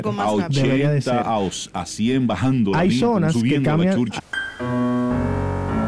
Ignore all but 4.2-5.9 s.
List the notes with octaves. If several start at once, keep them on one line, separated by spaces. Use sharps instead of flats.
G6
B2
F#1
A1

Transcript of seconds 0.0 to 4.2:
poco a más rápido. Debería de 80, ser. a, os- a 100 bajando. la Hay Lincoln, zonas que subiendo la cambian, Churchill.